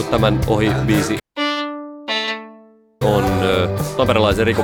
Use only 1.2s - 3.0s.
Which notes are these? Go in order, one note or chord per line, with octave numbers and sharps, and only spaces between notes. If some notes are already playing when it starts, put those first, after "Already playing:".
D4
A3